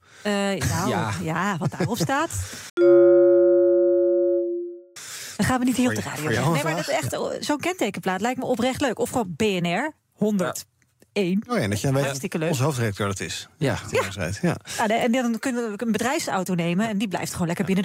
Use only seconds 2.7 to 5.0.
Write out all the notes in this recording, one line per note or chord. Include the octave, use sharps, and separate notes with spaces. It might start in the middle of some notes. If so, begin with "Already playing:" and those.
F4 C#5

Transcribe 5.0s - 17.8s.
Dan gaan we niet hier op de radio. Nee, maar dat echt zo'n kentekenplaat lijkt me oprecht leuk. Of gewoon BNR 101. Oh ja, dat je weet Hartstikke leuk. onze hoofdredacteur dat is. Ja. Ja. ja. Ja, nee, en dan kunnen we een bedrijfsauto nemen en die blijft gewoon lekker binnen